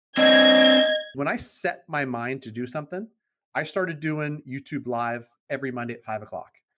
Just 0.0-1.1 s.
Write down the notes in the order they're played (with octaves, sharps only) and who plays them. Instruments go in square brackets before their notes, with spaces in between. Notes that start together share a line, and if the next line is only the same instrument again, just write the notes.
[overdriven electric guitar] C4 D4 [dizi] D#5 [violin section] G#6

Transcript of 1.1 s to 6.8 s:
when I set my mind to do something, I started doing YouTube live every Monday at five o'clock.